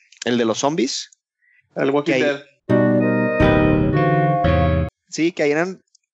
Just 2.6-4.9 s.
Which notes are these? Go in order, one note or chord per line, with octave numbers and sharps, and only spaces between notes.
B2 G3 D#4 F#4 D5
A#4 C5 D#5 A#5
D1 B1 D#4 G4 B4
C#5
D3 E3 F#4 C5 F5 C#6
E2 G#2 C3 C#5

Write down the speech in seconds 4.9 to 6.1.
Sí, que ahí eran,